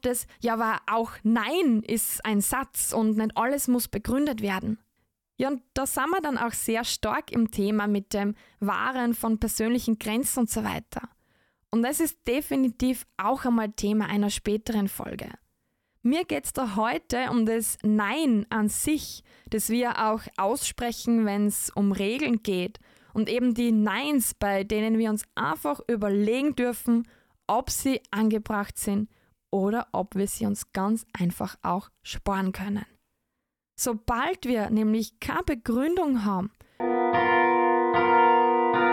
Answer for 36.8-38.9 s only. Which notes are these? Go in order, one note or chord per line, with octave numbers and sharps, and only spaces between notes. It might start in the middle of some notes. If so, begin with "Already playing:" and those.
Already playing: B3 F4 A#4
B3 F4 A#4
B3 F4 A#4
B3 F4 A#4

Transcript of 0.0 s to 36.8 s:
das, ja, aber auch Nein ist ein Satz und nicht alles muss begründet werden. Ja, und da sind wir dann auch sehr stark im Thema mit dem Wahren von persönlichen Grenzen und so weiter. Und das ist definitiv auch einmal Thema einer späteren Folge. Mir geht es da heute um das Nein an sich, das wir auch aussprechen, wenn es um Regeln geht. Und eben die Neins, bei denen wir uns einfach überlegen dürfen, ob sie angebracht sind oder ob wir sie uns ganz einfach auch sparen können. Sobald wir nämlich keine Begründung haben